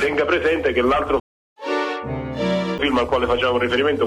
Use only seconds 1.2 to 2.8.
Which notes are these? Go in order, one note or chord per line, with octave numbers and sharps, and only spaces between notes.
D4 F#4 A4 A#4 C#5
D2 C3
F#3 E4 A#4 D5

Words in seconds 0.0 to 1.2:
tenga presente che l'altro